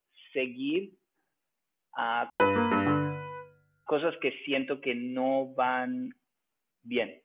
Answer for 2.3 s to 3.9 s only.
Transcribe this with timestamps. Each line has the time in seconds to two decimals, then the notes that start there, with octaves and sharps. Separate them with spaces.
2.40 G2 B4
2.56 A#3
2.71 G2
2.86 D3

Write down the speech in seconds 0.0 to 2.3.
seguir a